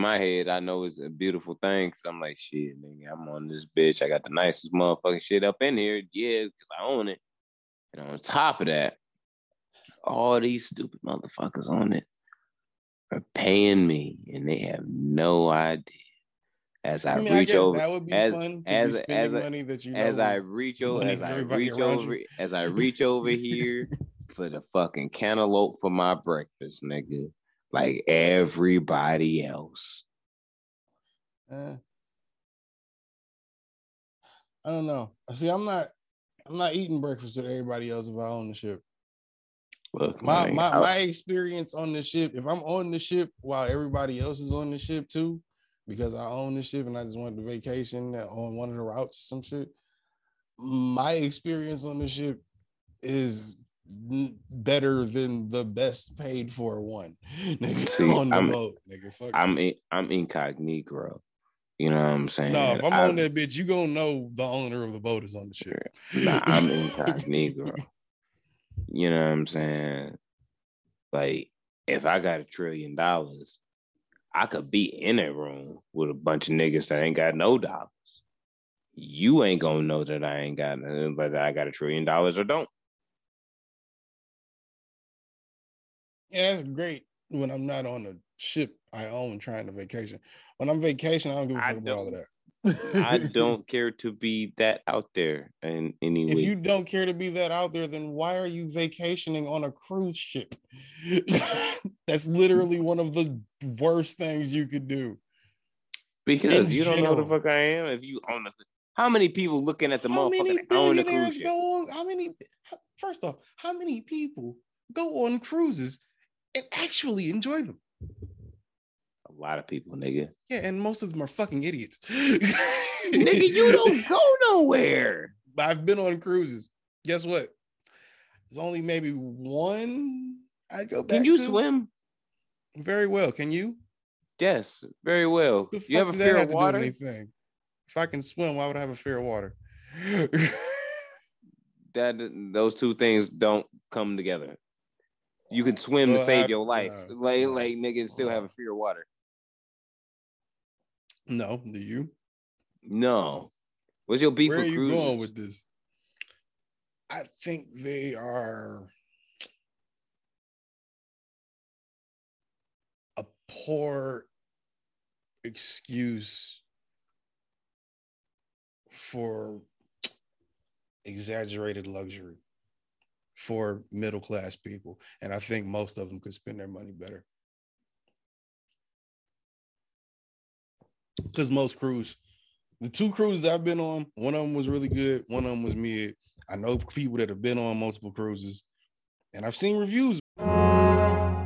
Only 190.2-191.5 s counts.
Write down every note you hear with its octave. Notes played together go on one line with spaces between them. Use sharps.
F2 F#3 G#3